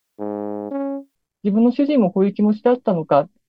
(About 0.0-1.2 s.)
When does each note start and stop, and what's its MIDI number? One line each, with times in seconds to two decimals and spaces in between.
0.19 0.71 44
0.71 0.97 61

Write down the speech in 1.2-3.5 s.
自分の主人もこういう気持ちだったのか、